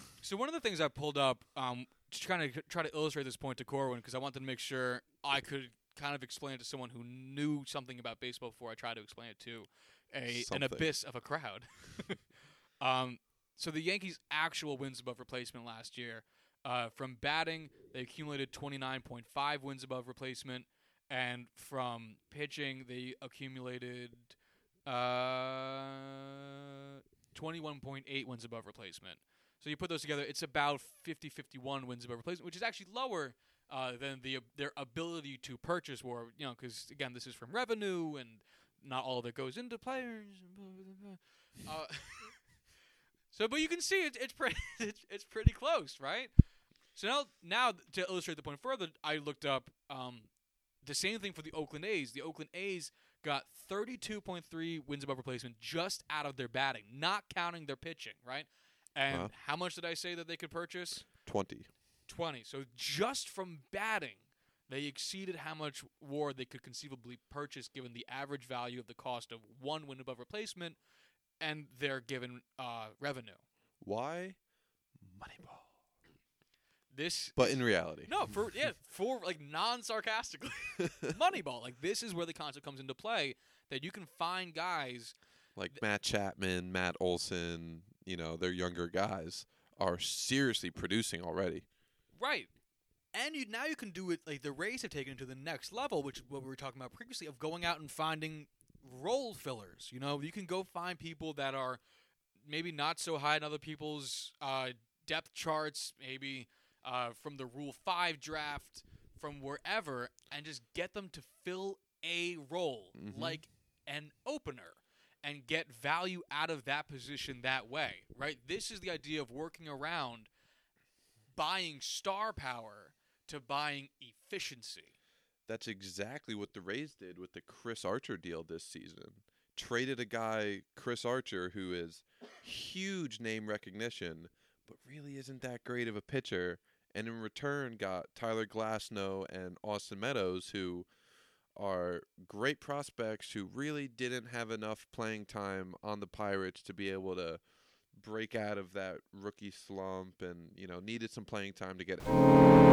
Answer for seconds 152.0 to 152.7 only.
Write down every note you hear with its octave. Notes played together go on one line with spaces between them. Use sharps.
C#3 F3 A3 C4 D#4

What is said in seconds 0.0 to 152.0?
So one of the things I pulled up, um, to trying to try to illustrate this point to Corwin, because I wanted to make sure I could kind of explain it to someone who knew something about baseball before I tried to explain it to a an abyss of a crowd. um, so the Yankees' actual wins above replacement last year, uh, from batting they accumulated 29.5 wins above replacement, and from pitching they accumulated uh, 21.8 wins above replacement. So you put those together, it's about 50-51 wins above replacement, which is actually lower uh, than the their ability to purchase war. You know, because again, this is from revenue, and not all that goes into players. Uh, so, but you can see it, it's pretty it's, it's pretty close, right? So now, now to illustrate the point further, I looked up um, the same thing for the Oakland A's. The Oakland A's got 32.3 wins above replacement just out of their batting, not counting their pitching, right? And Wow. how much did I say that they could purchase? Twenty. 20. So just from batting, they exceeded how much war they could conceivably purchase given the average value of the cost of one win above replacement and their given uh, revenue. Why? Moneyball. This But in reality, no for yeah for like non sarcastically Moneyball like this is where the concept comes into play that you can find guys like Matt Chapman, Matt Olson, you know, they're younger guys are seriously producing already. Right. And you now you can do it like the Rays have taken it to the next level, which is what we were talking about previously of going out and finding role fillers. You know, you can go find people that are maybe not so high in other people's uh, depth charts, maybe uh, from the Rule Five draft, from wherever, and just get them to fill a role Mhm. like an opener. And get value out of that position that way, right? This is the idea of working around buying star power to buying efficiency. That's exactly what the Rays did with the Chris Archer deal this season. Traded a guy, Chris Archer, who is huge name recognition, but really isn't that great of a pitcher, and in return got Tyler Glasnow and Austin Meadows, who are great prospects who really didn't have enough playing time on the Pirates to be able to break out of that rookie slump and, you know, needed some playing time to get